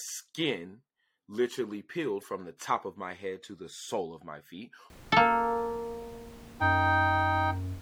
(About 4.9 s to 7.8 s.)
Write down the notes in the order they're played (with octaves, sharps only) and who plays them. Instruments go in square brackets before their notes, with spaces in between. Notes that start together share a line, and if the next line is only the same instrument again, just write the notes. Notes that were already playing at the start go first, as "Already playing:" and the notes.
[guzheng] A#3 A4
[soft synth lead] F#2 [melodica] D#4 G5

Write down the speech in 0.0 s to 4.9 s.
skin literally peeled from the top of my head to the sole of my feet